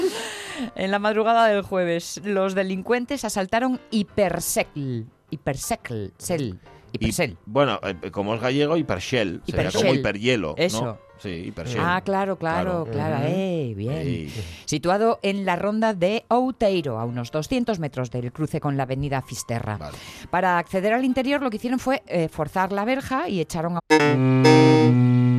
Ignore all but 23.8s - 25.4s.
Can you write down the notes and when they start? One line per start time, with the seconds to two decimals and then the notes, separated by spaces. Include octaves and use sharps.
23.90 D#3
23.99 D3
24.08 C3
24.44 D#3
24.80 B2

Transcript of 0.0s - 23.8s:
En la madrugada del jueves, los delincuentes asaltaron Hipersecl. Hipersecl, Sel. Y, Hipersel. bueno, eh, como es gallego, hipershell. Sería Hipershell. como hiperhielo. ¿no? Eso. Sí. Ah, claro, claro, claro. Eh, bien. Situado en la ronda de Outeiro, a unos 200 metros del cruce con la avenida Fisterra. Vale. Para acceder al interior lo que hicieron fue eh, forzar la verja y echaron a